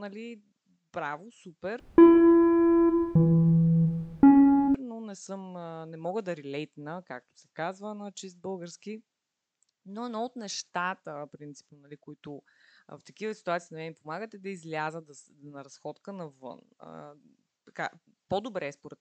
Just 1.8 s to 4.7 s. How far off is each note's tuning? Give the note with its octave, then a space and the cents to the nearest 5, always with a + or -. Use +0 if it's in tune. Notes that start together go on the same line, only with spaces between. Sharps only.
E4 +35
E3 +0
C#4 +10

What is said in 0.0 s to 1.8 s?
нали, браво, супер,